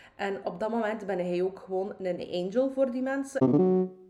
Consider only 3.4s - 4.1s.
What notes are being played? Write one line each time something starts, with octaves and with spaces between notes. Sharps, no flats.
C3
B2
D3
F#3